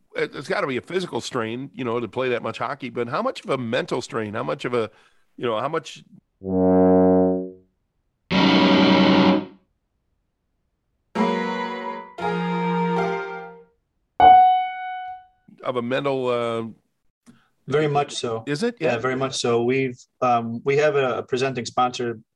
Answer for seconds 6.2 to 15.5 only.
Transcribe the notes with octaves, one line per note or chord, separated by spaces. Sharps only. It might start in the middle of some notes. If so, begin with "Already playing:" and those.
F#2
F#3 G3 C#4 D#4
F#3 G#3 A#3 B4
F3 F4 G#4 A#4
G4 F5
F#5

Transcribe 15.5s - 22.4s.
of a mental. Uh, very much so. Is it? Yeah, yeah very much so. We've um, we have a, a presenting sponsor